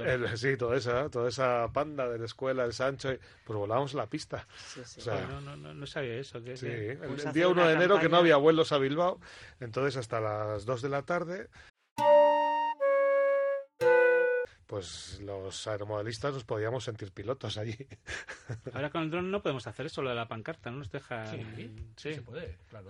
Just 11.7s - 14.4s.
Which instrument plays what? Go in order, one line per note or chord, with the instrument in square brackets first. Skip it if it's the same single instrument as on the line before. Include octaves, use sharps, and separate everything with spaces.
[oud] D4 [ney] A#5
[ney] C#5
[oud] F3 [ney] B4